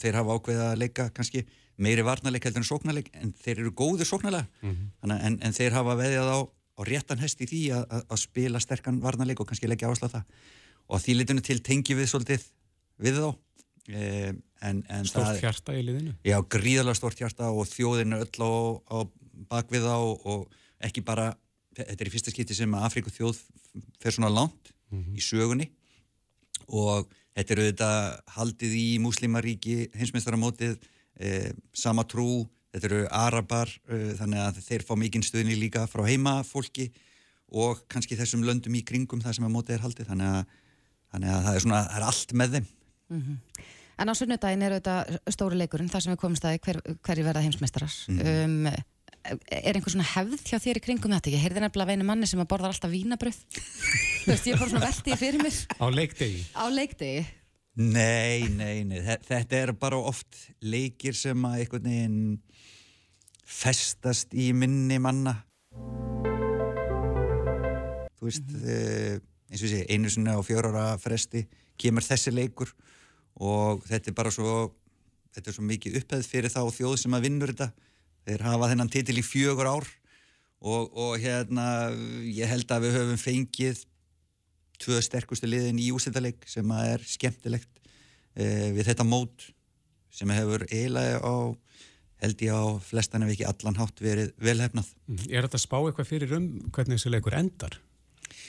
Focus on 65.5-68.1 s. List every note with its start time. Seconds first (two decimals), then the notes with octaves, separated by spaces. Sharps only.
65.72 B1 B2 A3 C4
66.25 A4 C5
66.42 A4 C5
66.60 C5 E5
66.76 C2 B2 G3 C4 C5 E5
66.90 G4
67.03 A4
67.16 G4 B4
67.29 A4 C5
67.47 C5 E5
67.64 C5 E5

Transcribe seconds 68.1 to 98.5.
Þú veist, mm -hmm. eins og sé einu svona á fjörara fresti kemur þessi leikur og þetta er bara svo þetta er svo mikið upphæð fyrir þá þjóð sem að vinnur þetta. Þeir hafa þennan titil í fjögur ár og, og hérna ég held að við höfum fengið tvö sterkustu liðin í ústildaleg sem að er skemmtilegt e, við þetta mót sem hefur eiginlega á held ég á flestan ef ekki allan hátt verið velhefnað. Mm. Er þetta spá eitthvað fyrir um hvernig þessi leikur endar?